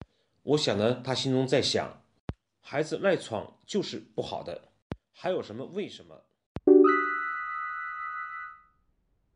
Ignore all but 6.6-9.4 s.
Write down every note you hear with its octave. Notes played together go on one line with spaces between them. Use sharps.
D4 F#4 G4
D#6 E6 F#6 B6